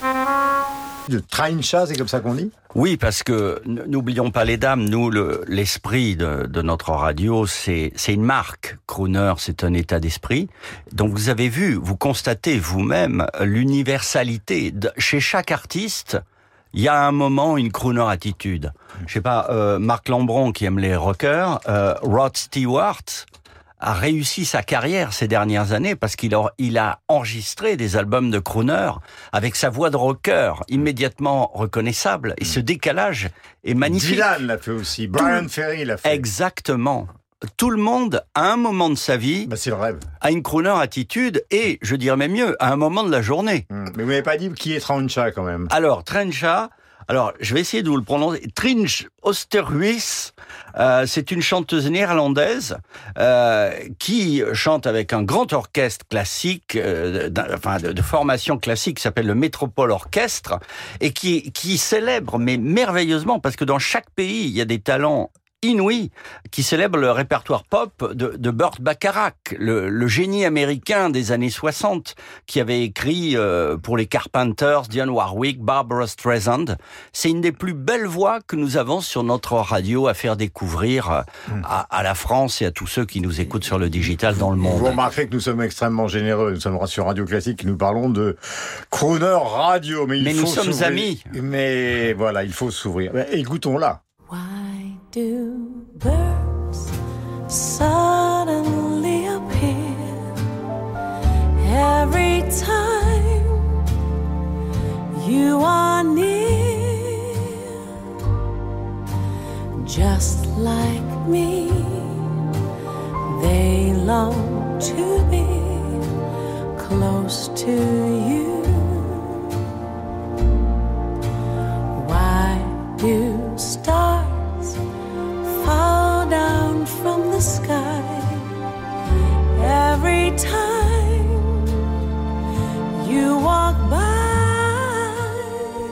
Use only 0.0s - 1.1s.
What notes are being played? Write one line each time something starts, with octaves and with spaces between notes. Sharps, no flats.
C4
C4
C#4